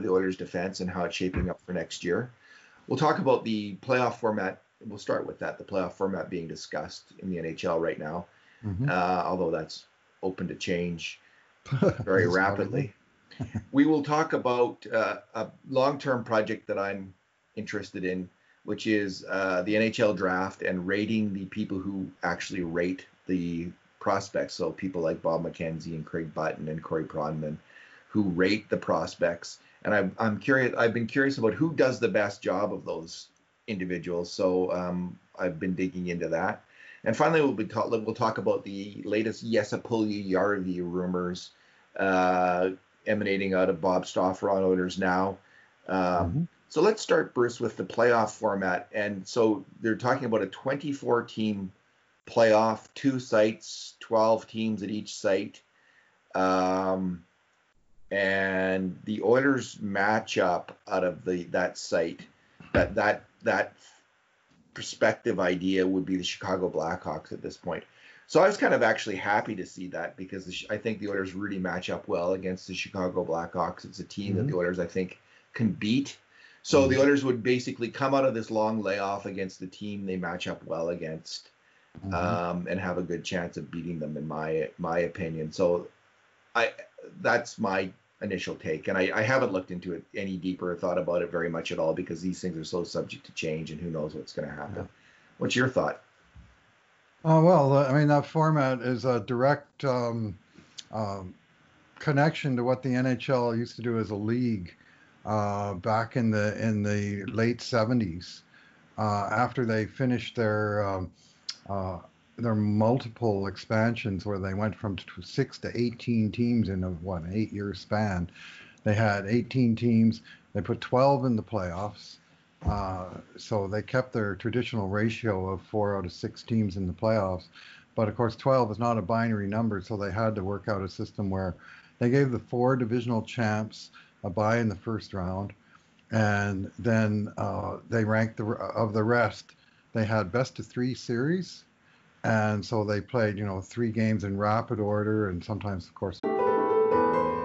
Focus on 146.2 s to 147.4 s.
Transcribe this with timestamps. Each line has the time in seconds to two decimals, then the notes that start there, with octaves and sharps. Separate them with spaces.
146.23 A3 G4
146.39 B4
146.47 A4
146.57 A3
146.69 A4
146.91 E2 B4
147.13 C5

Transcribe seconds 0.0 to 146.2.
the Oilers' defense and how it's shaping up for next year. We'll talk about the playoff format. We'll start with that, the playoff format being discussed in the NHL right now, mm-hmm. uh, although that's open to change very rapidly. we will talk about uh, a long term project that I'm interested in which is uh, the NHL draft and rating the people who actually rate the prospects. So people like Bob McKenzie and Craig Button and Corey Pronman, who rate the prospects. And I'm, I'm curious. I've been curious about who does the best job of those individuals. So um, I've been digging into that. And finally, we'll be talk, we'll talk about the latest Jesse Puljujarvi rumors uh, emanating out of Bob Stauffer on Oilers Now. Um, mm-hmm. So let's start, Bruce, with the playoff format. And so they're talking about a 24 team playoff, two sites, 12 teams at each site. Um, and the Oilers match up out of the that site. That that that perspective idea would be the Chicago Blackhawks at this point. So I was kind of actually happy to see that because I think the Oilers really match up well against the Chicago Blackhawks. It's a team mm-hmm. that the Oilers I think can beat so the. Oilers would basically come out of this long layoff against the team they match up well against, mm-hmm. um, and have a good chance of beating them, in my my opinion. So, I that's my initial take, and I, I haven't looked into it any deeper or thought about it very much at all because these things are so subject to change, and who knows what's going to happen. Yeah. What's your thought? Oh well, I mean that format is a direct um, um, connection to what the NHL used to do as a league uh, back in the in the late 70s uh, after they finished their um, uh, their multiple expansions where they went from six to 18 teams in a what an eight year span. They had 18 teams. They put 12 in the playoffs. Uh, so they kept their traditional ratio of four out of six teams in the playoffs. But of course 12 is not a binary number so they had to work out a system where they gave the four divisional champs a bye in the first round, and then uh, they ranked the of the rest. They had best of three series, and so they played you know three games in rapid order, and sometimes of course